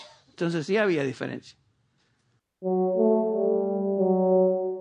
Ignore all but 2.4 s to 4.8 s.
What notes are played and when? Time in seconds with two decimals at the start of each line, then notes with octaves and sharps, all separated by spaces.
2.64 F#3
2.97 A3
3.32 G3
3.99 F#3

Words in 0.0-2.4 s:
Entonces sí había diferencia.